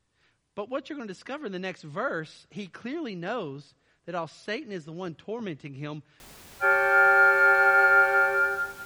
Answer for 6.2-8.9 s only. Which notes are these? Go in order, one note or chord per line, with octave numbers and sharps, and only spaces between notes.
G4 C#5 G5 A5 F6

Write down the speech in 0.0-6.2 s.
But what you're going to discover in the next verse, he clearly knows that while Satan is the one tormenting him,